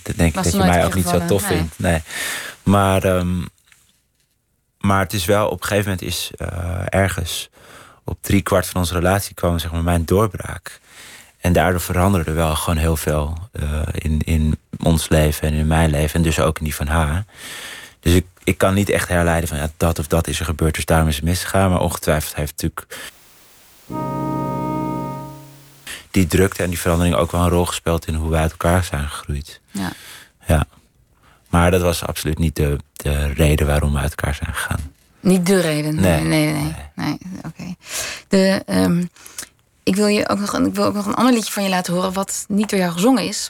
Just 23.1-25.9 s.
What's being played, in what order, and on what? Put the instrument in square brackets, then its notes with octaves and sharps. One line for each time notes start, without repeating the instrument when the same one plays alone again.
[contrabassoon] B1 [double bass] C#3 D#4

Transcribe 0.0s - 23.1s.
denk ik dat je mij ook niet zo tof nee. vindt. Nee. Maar, um, maar het is wel, op een gegeven moment is ergens op drie kwart van onze relatie kwam zeg maar mijn doorbraak. En daardoor veranderde er wel gewoon heel veel uh, in, in ons leven en in mijn leven. En dus ook in die van haar. Dus ik, ik kan niet echt herleiden van ja, dat of dat is er gebeurd, dus daarom is het misgegaan. Maar ongetwijfeld heeft natuurlijk